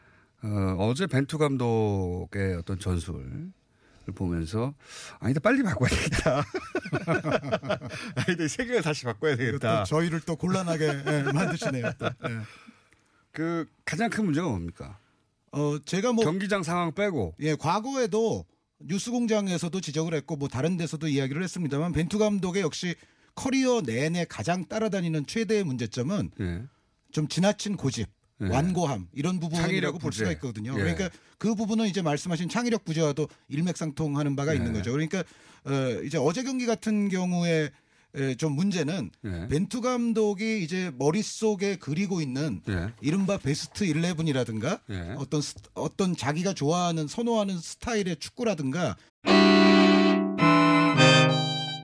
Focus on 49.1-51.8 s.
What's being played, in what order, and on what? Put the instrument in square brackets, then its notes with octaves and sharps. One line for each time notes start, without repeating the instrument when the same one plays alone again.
[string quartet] G3 D4 E4 F#4 G4
E3 D4 C6 E6
C3 D#3 C5 D#6 G6 A6
G5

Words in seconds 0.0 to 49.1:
어, 어제 벤투 감독의 어떤 전술을 보면서 아니다 빨리 바꿔야 되겠다. 아니다 세계를 다시 바꿔야 또 되겠다. 저희를 또 곤란하게 예, 만드시네요. 또. 예. 그 가장 큰 문제가 뭡니까? 어, 제가 뭐 경기장 상황 빼고 예, 과거에도 뉴스공장에서도 지적을 했고 뭐 다른 데서도 이야기를 했습니다만 벤투 감독의 역시 커리어 내내 가장 따라다니는 최대의 문제점은 예. 좀 지나친 고집, 예. 완고함 이런 부분이라고 볼. 수가 있거든요. 예. 그러니까 그 부분은 이제 말씀하신 창의력 부재와도 일맥상통하는 바가 예. 있는 거죠. 그러니까 어 이제 어제 경기 같은 경우에 에, 좀 문제는 예. 벤투 감독이 이제 머릿속에 그리고 있는 예. 이른바 베스트 11이라든가 예. 어떤 스- 어떤 자기가 좋아하는 선호하는 스타일의 축구라든가